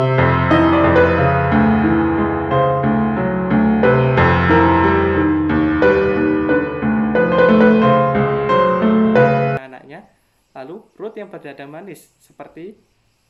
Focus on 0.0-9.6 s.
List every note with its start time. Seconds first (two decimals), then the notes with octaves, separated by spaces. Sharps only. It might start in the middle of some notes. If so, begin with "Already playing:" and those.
Already playing: C3 E5
0.18 F2
0.51 E3 D#5
0.73 D5
0.84 F2
0.96 B4
1.18 C#3
1.52 D2
1.84 E3
2.18 G#3
2.51 C#3 C5
2.83 D2
3.17 F#3
3.50 D2
3.83 C3 B4
4.17 F2
4.49 E3 A#4
4.84 G3
5.16 D#3
5.49 D#2
5.82 G3 B4
6.16 D#2
6.49 D3 B4
6.82 D2
7.15 F3 B4
7.32 C5
7.38 B4
7.48 A3
7.61 B4
7.82 C#3 C5
8.15 C#2
8.49 F#3 C5
8.82 A3
9.15 C#3 B4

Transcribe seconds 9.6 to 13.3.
anaknya. Lalu Ruth yang berdada manis seperti